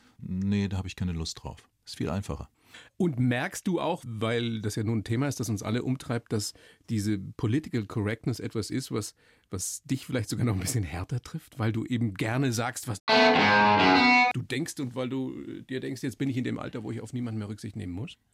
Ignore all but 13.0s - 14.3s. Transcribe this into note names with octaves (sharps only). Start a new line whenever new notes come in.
A3 B3
F2 G#2
F#2
B3